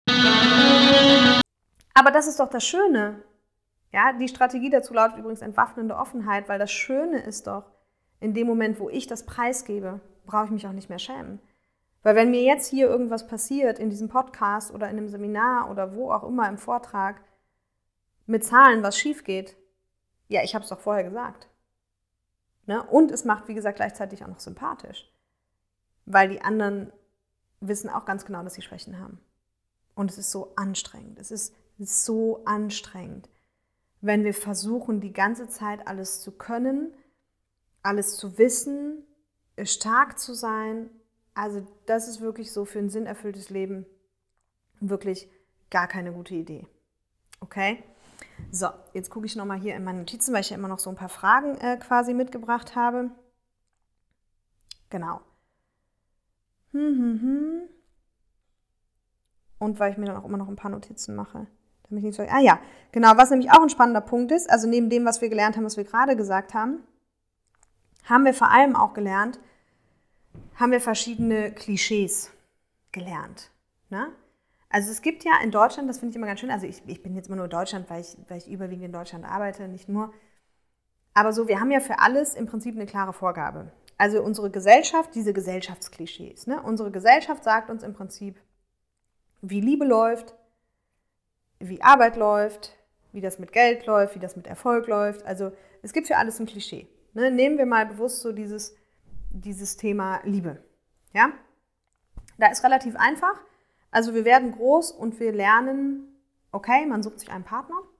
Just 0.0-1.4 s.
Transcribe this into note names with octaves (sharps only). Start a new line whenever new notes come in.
B3
A3
B3
C#4
B3
C#4
C#4
B3
B3